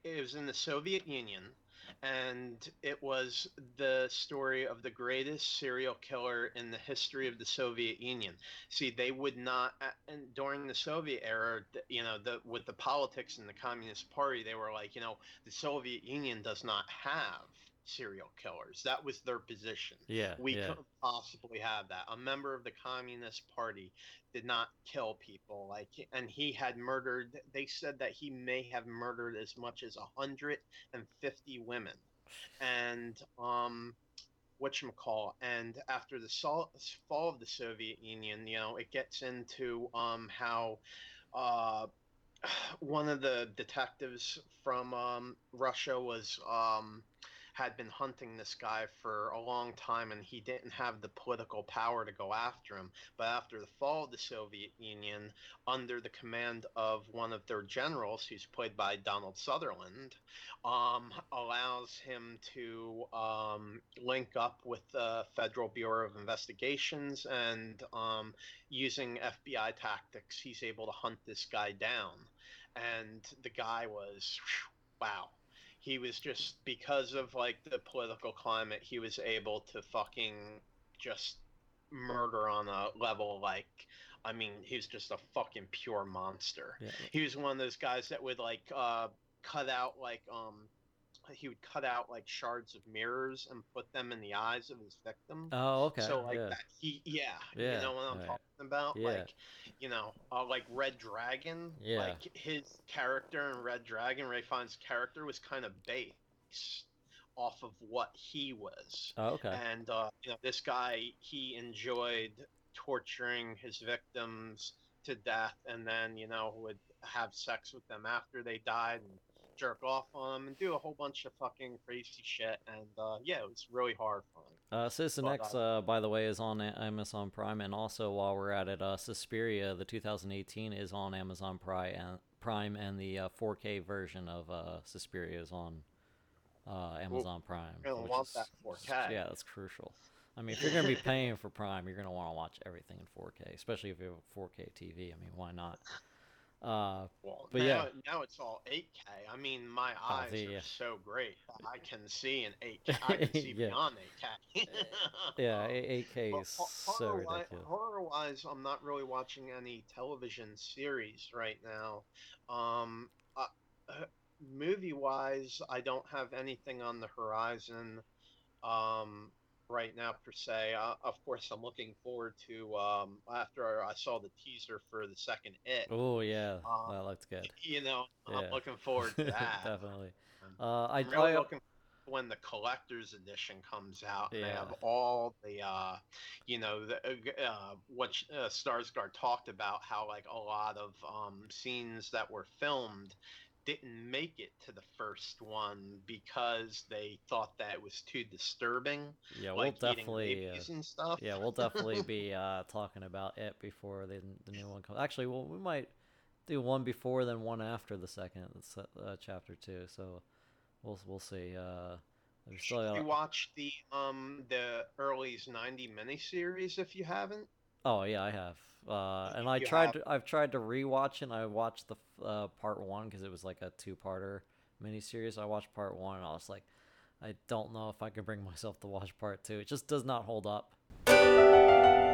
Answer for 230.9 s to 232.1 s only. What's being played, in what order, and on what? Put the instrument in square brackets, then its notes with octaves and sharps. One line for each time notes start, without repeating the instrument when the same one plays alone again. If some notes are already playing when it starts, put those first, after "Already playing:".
[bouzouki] B3 D4 G4 [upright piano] C5
[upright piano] D5
E5
F#5
F5
F#5